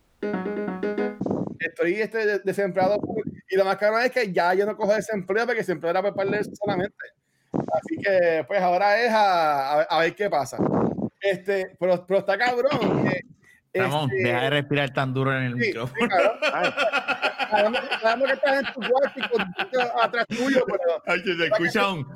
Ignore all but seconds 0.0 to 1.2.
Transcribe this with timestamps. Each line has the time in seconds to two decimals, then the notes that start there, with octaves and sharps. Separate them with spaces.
0.23 G#3
0.33 F#3
0.45 G#3
0.56 G#3
0.68 F#3
0.83 G#3
0.98 G#3 B3